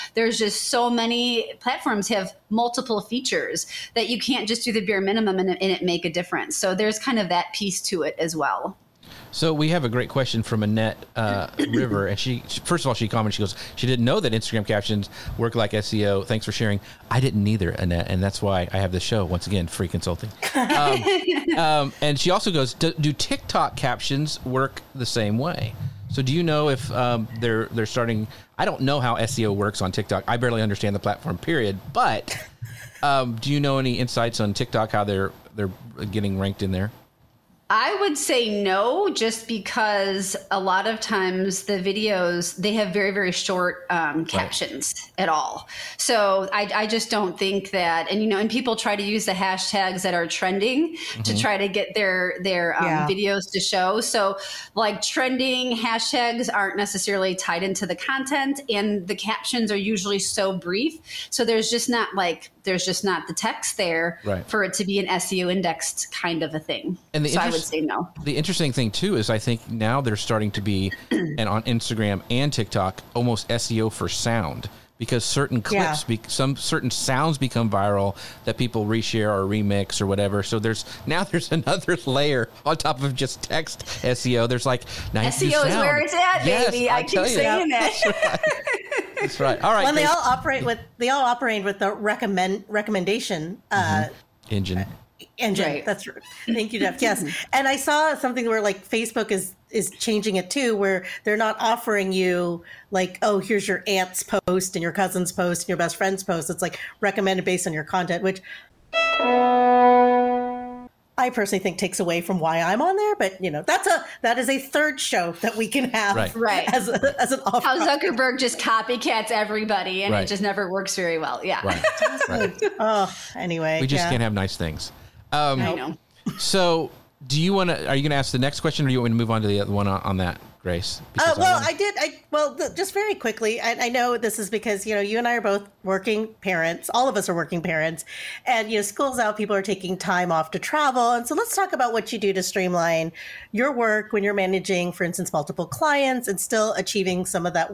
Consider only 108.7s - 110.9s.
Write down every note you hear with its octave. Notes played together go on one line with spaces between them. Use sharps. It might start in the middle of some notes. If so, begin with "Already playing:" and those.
E5
B3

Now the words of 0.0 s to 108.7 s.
there's just so many platforms have multiple features that you can't just do the bare minimum and, and it make a difference so there's kind of that piece to it as well so we have a great question from Annette uh, River, and she first of all she commented. She goes, she didn't know that Instagram captions work like SEO. Thanks for sharing. I didn't either, Annette, and that's why I have this show once again, free consulting. Um, um, and she also goes, do, do, TikTok captions work the same way? So do you know if um, they're they're starting? I don't know how SEO works on TikTok. I barely understand the platform. Period. But um, do you know any insights on TikTok how they're they're getting ranked in there? I would say no, just because a lot of times the videos they have very very short um, captions right. at all. So I, I, just don't think that, and you know, and people try to use the hashtags that are trending mm-hmm. to try to get their their um, yeah. videos to show. So like trending hashtags aren't necessarily tied into the content, and the captions are usually so brief. So there's just not like there's just not the text there right. for it to be an SEO indexed kind of a thing. And the so I would say no. The interesting thing too is I think now they're starting to be, and on Instagram and TikTok, almost SEO for sound because certain clips, yeah. be, some certain sounds become viral that people reshare or remix or whatever. So there's now there's another layer on top of just text SEO. There's like SEO is where it's at, yes, baby. I, I keep saying that. That's right. All right. When they all operate with they all operate with the recommend recommendation uh, mm-hmm. engine. Engine. Right. That's right. Thank you, Jeff. Yes. and I saw something where like Facebook is is changing it too, where they're not offering you like, oh, here's your aunt's post and your cousin's post and your best friend's post. It's like recommended based on your content, which